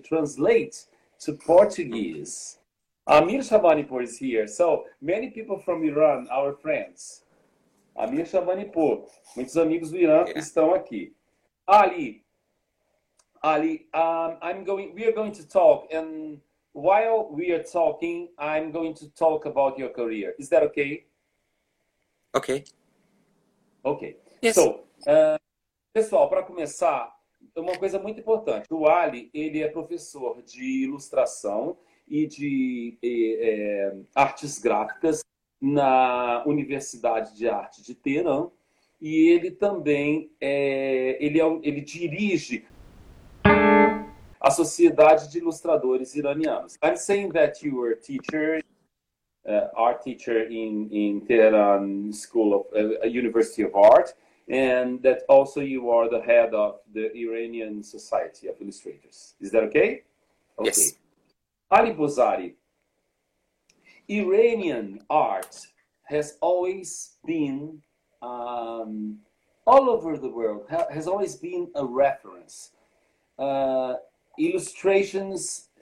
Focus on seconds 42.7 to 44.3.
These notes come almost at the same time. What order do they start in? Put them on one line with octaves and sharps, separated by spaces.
G#3 D4 A3